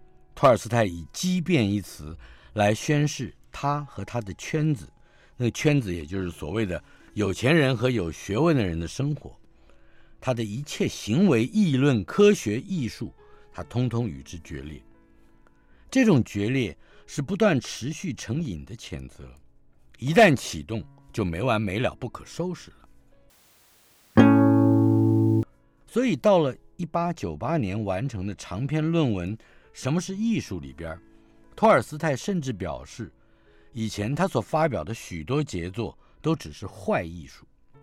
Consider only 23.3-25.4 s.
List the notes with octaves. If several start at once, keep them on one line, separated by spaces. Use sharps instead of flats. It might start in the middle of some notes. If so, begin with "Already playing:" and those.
A2 C#4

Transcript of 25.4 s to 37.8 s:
所以到了一八九八年完成的长篇论文《什么是艺术》里边，托尔斯泰甚至表示，以前他所发表的许多杰作都只是坏艺术。